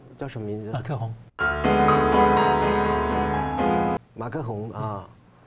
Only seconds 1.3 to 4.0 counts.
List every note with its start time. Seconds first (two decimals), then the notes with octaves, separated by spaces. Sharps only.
1.39 D2 F6
1.64 D3 G#3 B3
1.88 D2 D#6
2.12 D3 G#3 B3 B5
2.37 D2 A#5
2.62 D3 G#3 B3
2.85 D2
3.09 D3 G#3 B3
3.34 F2 G#5
3.58 F3 G#3 B3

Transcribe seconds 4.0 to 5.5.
马克宏啊。